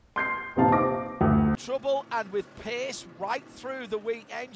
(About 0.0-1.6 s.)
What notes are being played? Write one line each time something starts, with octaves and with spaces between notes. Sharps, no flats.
C6 G6 C7
D#1 A#1 C3 D#4 F5 A5
C5 D6 A#6
D2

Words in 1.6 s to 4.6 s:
trouble and with pace right through the weekend.